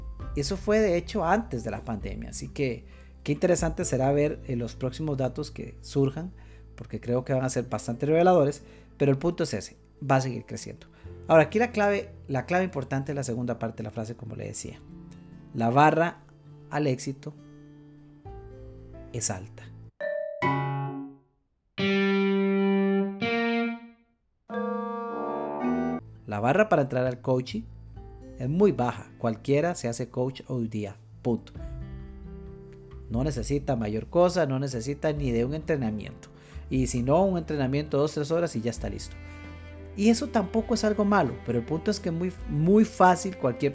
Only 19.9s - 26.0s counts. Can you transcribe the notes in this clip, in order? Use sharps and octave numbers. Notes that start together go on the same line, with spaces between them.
D5 D#5
C#3 F#4 B5 B6 C#7
G3
A#3
G#3 A#3 B4
D2
E2 E3 A#3 B3 F#4 G4 F#5